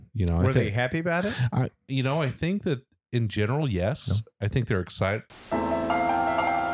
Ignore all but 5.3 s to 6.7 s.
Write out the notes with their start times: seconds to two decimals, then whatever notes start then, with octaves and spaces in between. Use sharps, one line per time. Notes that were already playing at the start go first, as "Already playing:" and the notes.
5.51 E2 E3 A3 C4 E4 E5
5.71 E5
5.90 F5
6.09 G5
6.27 E5
6.38 F5
6.47 G5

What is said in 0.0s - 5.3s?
You know, I Were they happy about it? I, you know, I think that in general, yes. I think they're excited.